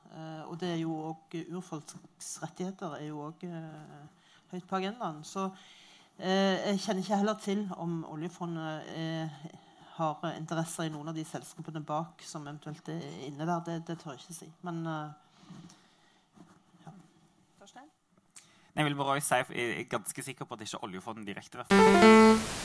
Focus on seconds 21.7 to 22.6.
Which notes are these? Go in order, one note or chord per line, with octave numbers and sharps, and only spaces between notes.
G3
A4
G3
F4
A3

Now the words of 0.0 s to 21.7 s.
Eh, og det er jo òg urfolks rettigheter er jo òg eh, høyt på agendaen. Så eh, jeg kjenner ikke heller til om oljefondet har interesser i noen av de selskapene bak som eventuelt er inne der. Det, det tør jeg ikke si. Men eh, Jeg vil bare si, jeg er ganske sikker på at ikke oljefondet direkte i hvert